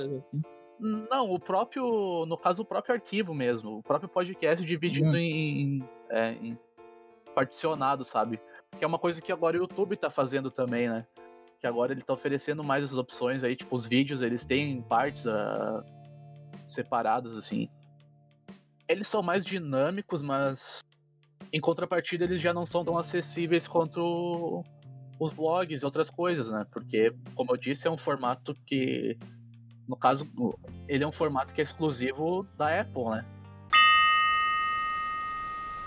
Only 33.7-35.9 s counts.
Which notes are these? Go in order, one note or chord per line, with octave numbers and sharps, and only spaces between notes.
D#6 A#6 C7 E7 F#7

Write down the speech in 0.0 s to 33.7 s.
Assim. Não, o próprio. No caso, o próprio arquivo mesmo. O próprio podcast dividido uhum. em, é, em particionado, sabe? Que é uma coisa que agora o YouTube tá fazendo também, né? Que agora ele tá oferecendo mais essas opções aí, tipo, os vídeos, eles têm partes uh, separadas, assim. Eles são mais dinâmicos, mas em contrapartida eles já não são tão acessíveis quanto os blogs e outras coisas, né? Porque, como eu disse, é um formato que no caso, ele é um formato que é exclusivo da Apple, né?